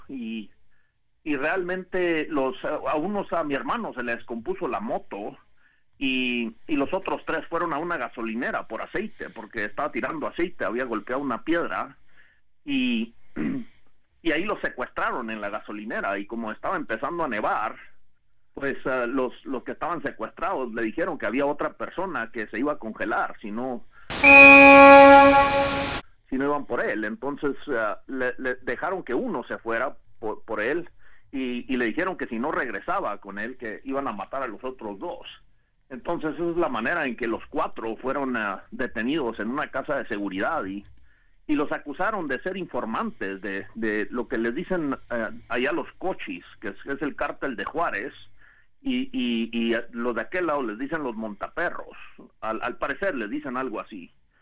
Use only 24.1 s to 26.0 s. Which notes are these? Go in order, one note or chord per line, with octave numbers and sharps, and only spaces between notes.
C#4 D7 D#7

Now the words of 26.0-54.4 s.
si no iban por él. Entonces uh, le, dejaron que uno se fuera por, él y, le dijeron que si no regresaba con él, que iban a matar a los otros dos. Entonces es la manera en que los cuatro fueron uh, detenidos en una casa de seguridad y, y los acusaron de ser informantes de, de lo que les dicen allá los cochis, que es, es, el cártel de Juárez, y, y, y los de aquel lado les dicen los montaperros. Al, al parecer les dicen algo así.